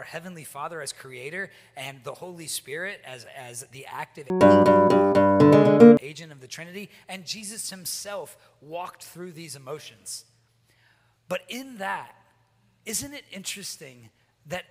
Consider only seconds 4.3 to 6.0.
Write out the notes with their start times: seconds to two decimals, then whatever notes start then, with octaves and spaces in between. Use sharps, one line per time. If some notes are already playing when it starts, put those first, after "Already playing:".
Already playing: F#3
4.41 G2
4.66 G2
4.90 G2
5.15 G2
5.40 D3
5.52 G#3
5.65 D3
5.80 A#3